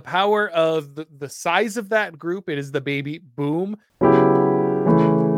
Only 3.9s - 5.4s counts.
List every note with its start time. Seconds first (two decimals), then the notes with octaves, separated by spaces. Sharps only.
4.01 C#3 F#3 B3 E4 G4
4.86 C#3 E3 A3 E4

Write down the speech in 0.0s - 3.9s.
power of the, the size of that group it is the baby boom